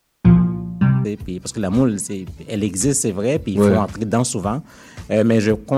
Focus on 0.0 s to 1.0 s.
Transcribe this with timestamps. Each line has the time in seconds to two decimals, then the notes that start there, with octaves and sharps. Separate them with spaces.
0.25 C2 A#2 F3
0.81 C3 G3